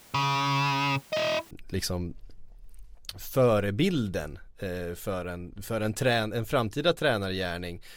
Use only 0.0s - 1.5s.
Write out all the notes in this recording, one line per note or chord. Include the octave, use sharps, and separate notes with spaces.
C#3
E4 D#5